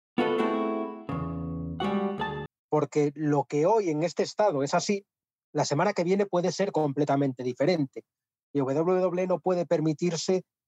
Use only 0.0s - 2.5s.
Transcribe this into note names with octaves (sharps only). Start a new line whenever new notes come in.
B3 F4 F#4 A4 B4 D#5
A3 C4 E4 F#4 G#4 A4
E2 C#3
G3 G#3 F#4 F#5
D2 G#4 A5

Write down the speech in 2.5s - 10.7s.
porque lo que hoy en este estado es así, la semana que viene puede ser completamente diferente y WWE no puede permitirse